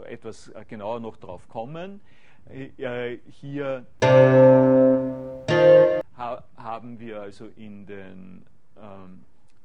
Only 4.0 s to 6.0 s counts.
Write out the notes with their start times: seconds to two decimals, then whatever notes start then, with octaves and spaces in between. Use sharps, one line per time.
4.02 C3 D4
5.48 D#3 F3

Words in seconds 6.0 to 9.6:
ha haben wir also in den, ähm,